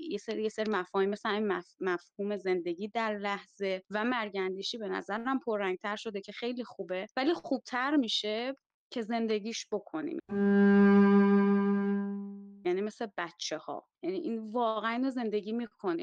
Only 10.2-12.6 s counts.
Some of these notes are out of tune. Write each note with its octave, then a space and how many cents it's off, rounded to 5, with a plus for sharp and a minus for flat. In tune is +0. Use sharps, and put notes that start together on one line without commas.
G3 +35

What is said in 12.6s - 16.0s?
یعنی مثل بچه ها یعنی این واقعا زندگی می‌کنه.